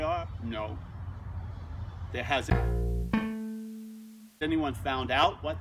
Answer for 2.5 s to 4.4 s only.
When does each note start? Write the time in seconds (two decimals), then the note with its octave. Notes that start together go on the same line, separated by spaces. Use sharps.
2.51 A#1
3.13 A3